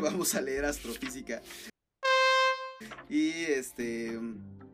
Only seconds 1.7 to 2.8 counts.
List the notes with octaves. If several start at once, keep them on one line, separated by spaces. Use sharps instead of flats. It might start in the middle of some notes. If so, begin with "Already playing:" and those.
C5